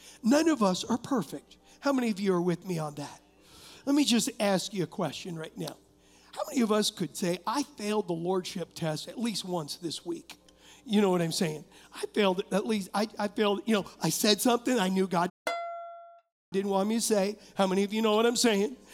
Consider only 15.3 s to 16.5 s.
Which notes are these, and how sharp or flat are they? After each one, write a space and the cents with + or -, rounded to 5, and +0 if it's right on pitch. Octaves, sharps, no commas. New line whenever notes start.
F5 -40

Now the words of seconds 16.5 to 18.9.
didn't want me to say. How many of you know what I'm saying?